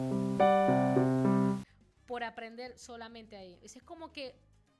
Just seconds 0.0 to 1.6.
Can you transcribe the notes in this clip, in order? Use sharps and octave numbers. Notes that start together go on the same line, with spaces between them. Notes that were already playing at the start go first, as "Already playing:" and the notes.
Already playing: C3
G3
G3 D5 F#5
C3
C3
G3